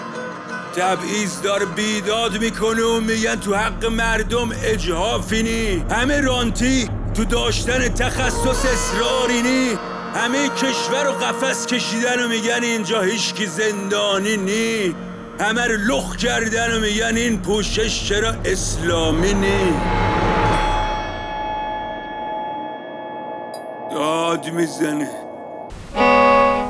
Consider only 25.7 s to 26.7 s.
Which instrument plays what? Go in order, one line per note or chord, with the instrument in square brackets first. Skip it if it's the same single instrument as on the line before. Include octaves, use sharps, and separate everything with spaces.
[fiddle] G#3 B3 [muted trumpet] C#5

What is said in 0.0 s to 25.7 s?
تبعیض داره بیداد می‌کنه و میگن تو حق مردم اجهافینی همه رانتی تو داشتن تخصص اصرارینی همه کشور و قفس کشیدن و میگن اینجا هیچکی زندانی نی. همه رو لخ کردن و میگن این پوشش چرا اسلامی نی. داد می‌زنه.